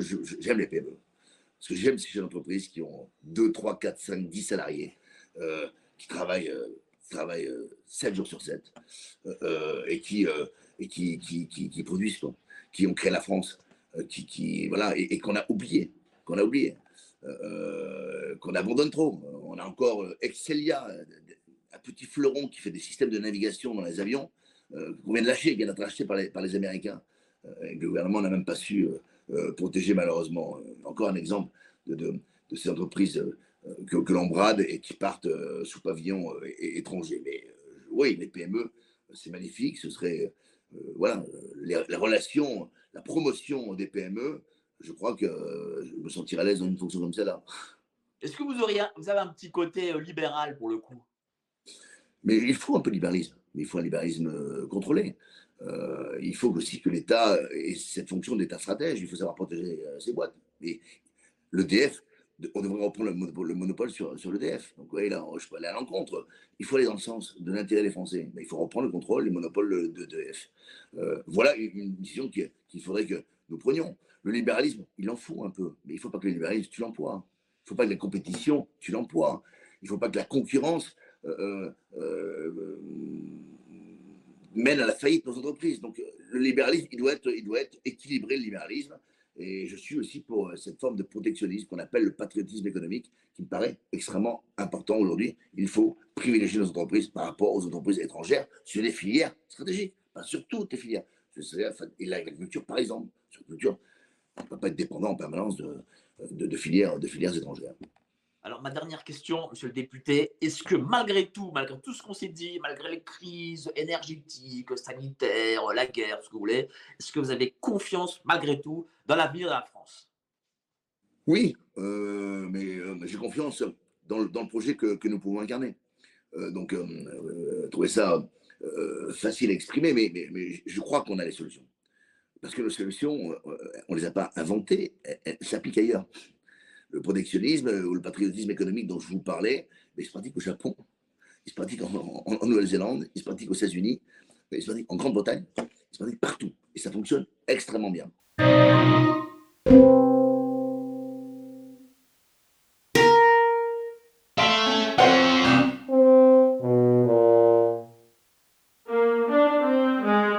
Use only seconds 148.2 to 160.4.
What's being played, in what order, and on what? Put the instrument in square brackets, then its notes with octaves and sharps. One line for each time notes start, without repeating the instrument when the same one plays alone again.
[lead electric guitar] B1 C3 [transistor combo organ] D#4 [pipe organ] C5 D5
[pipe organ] F4
[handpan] C4 B4 C5
[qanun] A#4
[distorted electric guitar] A4 E5 [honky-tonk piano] F5 C6 D7
[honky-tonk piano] C#4
[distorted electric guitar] C4 F4 [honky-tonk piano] C5 C#5 F#5
[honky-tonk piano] C2
[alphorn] C4
B2
A#2
[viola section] A#3
D4
C4
G#3